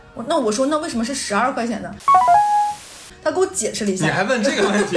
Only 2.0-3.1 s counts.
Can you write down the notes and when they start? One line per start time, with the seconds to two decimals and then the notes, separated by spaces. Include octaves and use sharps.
2.08 C#6
2.15 F#5
2.21 B5
2.28 F5
2.34 G#5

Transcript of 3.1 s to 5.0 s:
他给我解释了一下，你还问这个问题？